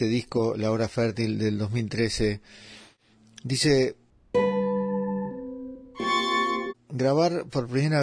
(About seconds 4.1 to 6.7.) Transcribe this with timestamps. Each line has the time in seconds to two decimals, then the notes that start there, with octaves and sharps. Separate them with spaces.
4.34 D3 G3 B4 A5
5.31 C4
6.00 A#3 C4 F4 G4 C6 C#6 A6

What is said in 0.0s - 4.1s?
disco, La Hora Fértil del 2013. Dice,